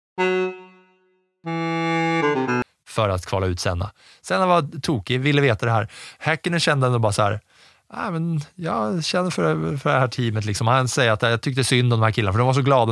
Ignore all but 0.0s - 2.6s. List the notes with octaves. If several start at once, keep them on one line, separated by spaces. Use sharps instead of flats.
F#3
E3
D3
C3
B2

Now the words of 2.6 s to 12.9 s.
för att kvala ut Senna. Senna var tokig, ville veta det här. Häkkinen kände ändå bara så här, Nej, men jag känner för, för det här teamet. Liksom. Han säger att jag tyckte synd om de här killarna, för de var så glada